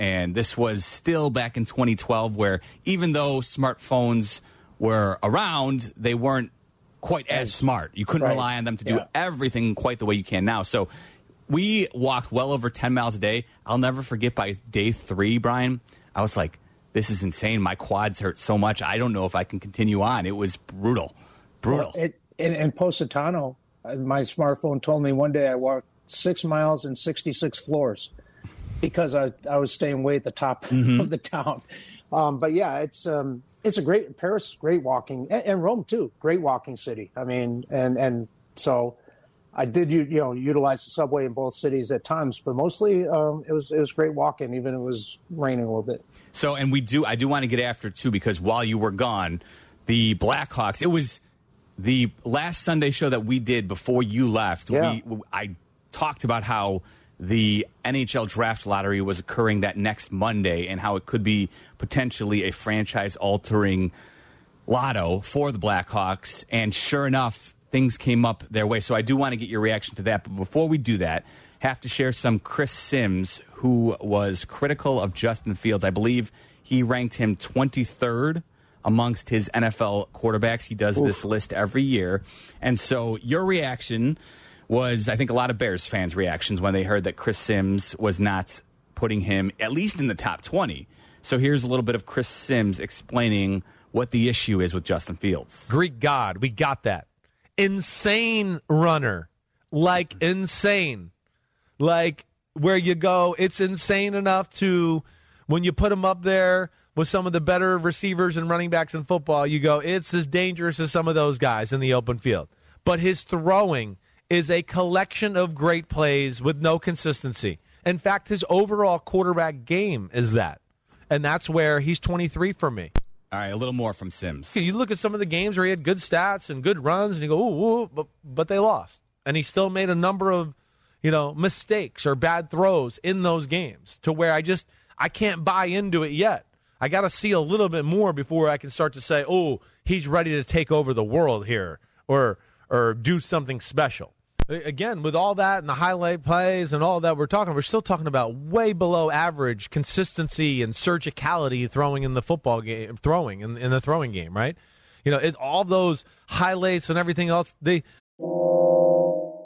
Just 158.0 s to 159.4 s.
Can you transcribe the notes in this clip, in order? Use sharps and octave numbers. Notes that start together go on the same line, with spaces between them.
E3 F3 C4 D#4